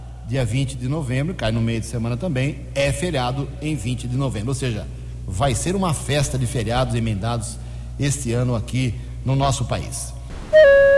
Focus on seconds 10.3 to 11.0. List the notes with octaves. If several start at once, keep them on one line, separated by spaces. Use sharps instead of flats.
D#5
C#5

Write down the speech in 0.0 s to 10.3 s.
dia 20 de novembro, cai no meio de semana também, é feriado em 20 de novembro, ou seja, vai ser uma festa de feriados emendados este ano aqui no nosso país.